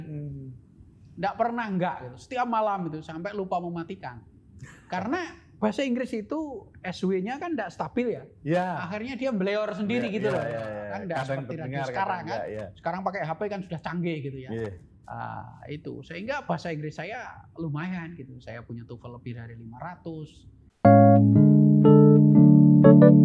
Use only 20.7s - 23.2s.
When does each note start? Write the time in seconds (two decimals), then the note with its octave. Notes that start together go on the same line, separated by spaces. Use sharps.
20.85 A2 G#3 C#4 C#5 F5
21.36 D3 G#3 D4
21.84 D3 G#3 D4 A4
22.35 D3 F#3 A3 D4
22.84 D3 F#3 A3 D4 A4 C#5
23.02 B4 D5